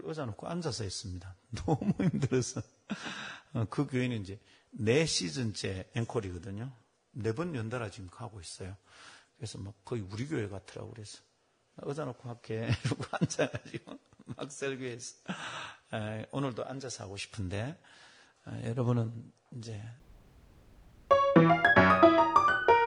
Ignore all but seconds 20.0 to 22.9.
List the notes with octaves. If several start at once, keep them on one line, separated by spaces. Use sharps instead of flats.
C#5
E3
F5
G#6
F#2
D#6
E4
A#5
D6
F#6
A#4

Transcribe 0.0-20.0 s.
의자 놓고 앉아서 했습니다. 너무 힘들어서 어, 그 교회는 이제 네 시즌째 앵콜이거든요. 네번 연달아 지금 가고 있어요. 그래서 막 거의 우리 교회 같더라고 그래서 의자 놓고 할게. 이러고 앉아가지고 막 설교해서. 오늘도 앉아서 하고 싶은데, 여러분은 이제